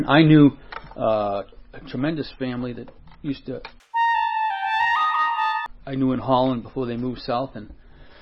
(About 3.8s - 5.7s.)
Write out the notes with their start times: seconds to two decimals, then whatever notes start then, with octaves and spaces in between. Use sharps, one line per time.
3.94 A#5
4.15 A5
4.35 A5
4.50 G5
4.64 A5
4.80 A#5
4.96 D#6
5.15 A#5
5.36 A5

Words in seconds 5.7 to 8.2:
I knew in Holland before they moved south, and